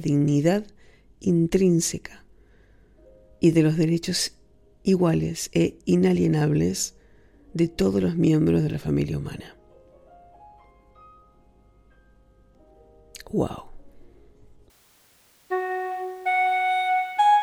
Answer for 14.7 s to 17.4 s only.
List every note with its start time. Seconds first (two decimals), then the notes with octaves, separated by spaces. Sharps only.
15.51 F#4
16.26 F#5
17.19 G#5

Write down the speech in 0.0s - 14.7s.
dignidad intrínseca y de los derechos iguales e inalienables de todos los miembros de la familia humana. Wow.